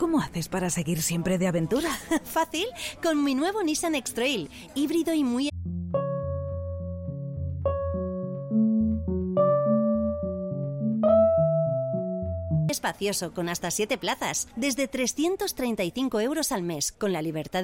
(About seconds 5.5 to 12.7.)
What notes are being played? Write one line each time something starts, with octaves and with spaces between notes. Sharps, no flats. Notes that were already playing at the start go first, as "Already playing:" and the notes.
Already playing: F2
F3
C#3 C#5
F2
F2
F3
C#3
F2
E2 C#5
F#3
C#3
A3
E2
F#3
C#3 D5
A3
E2
F#3
C#3
A3
D#5
F2 E5
D#3
C3
F#3
F2
D#3